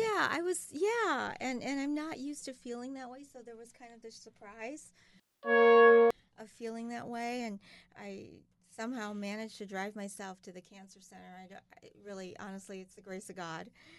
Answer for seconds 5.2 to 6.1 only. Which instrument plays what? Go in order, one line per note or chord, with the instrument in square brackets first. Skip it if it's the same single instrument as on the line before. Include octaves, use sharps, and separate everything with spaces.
[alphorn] A#3 [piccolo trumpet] C#5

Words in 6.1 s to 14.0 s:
of feeling that way, and I somehow managed to drive myself to the cancer center. I, I really, honestly, it's the grace of God